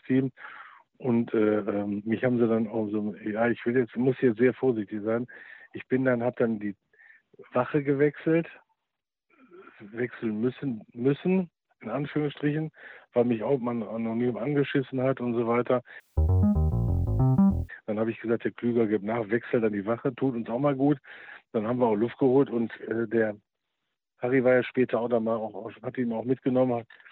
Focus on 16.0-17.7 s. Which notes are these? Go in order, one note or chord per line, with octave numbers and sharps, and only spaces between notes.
D#2
F#2
G#3
D#2
A#1
F1
G#1
C3
G3
E1